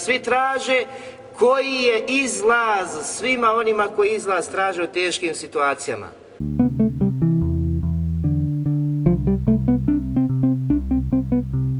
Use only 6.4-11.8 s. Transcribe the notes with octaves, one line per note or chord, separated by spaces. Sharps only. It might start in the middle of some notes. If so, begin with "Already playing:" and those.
Already playing: D2
C3 B3
A3
C3 G3
E3
E2
E2
D3
D3
C2 F3
G3
C2 A3
B3
C3 D4
C4
C3
C4
C2 D4
C4
C2 C4
B3
C3